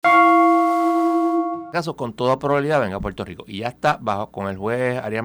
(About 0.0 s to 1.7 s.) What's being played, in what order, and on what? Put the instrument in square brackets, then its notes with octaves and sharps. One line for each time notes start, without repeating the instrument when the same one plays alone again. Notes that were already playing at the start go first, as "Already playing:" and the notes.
[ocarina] E4 [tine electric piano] F5 C#6